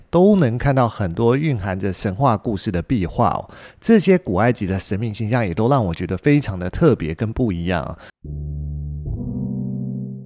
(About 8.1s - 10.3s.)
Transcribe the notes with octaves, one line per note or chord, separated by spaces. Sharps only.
D2
A#1 D#2 A2 C#3
C3 G3 A#3 B3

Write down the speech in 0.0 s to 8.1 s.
都能看到很多蕴含着神话故事的壁画哦，这些古埃及的神秘形象也都让我觉得非常的特别跟不一样。